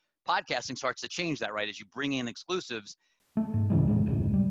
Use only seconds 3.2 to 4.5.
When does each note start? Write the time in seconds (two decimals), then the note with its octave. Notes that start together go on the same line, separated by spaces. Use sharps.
3.37 A3
3.54 G#2
3.70 C#2 C#3 E3 G#3
3.88 F1 E2 A2 G#3
4.06 F1 D2 G#2 C3
4.34 G3